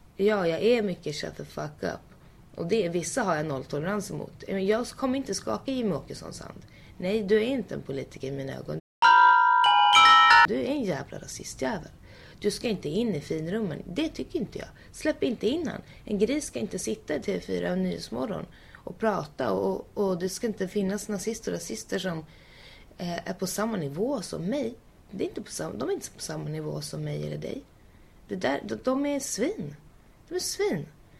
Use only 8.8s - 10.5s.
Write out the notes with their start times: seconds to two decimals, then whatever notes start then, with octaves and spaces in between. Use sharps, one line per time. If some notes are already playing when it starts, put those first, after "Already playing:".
9.02 A#5 B5 F6 G6
9.64 G#5 F#7
9.93 E6 D7 F#7 G7
10.05 E6 A#6
10.30 A#5 F6 F#6 A6